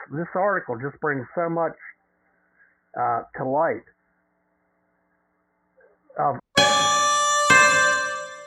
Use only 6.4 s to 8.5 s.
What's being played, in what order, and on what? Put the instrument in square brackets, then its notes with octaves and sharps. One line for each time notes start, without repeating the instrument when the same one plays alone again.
[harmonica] D5 [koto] G#5
[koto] C5